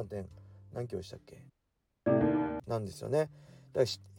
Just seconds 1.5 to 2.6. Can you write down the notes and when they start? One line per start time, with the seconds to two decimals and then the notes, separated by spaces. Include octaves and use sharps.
2.06 A2 C3 D5
2.21 D#2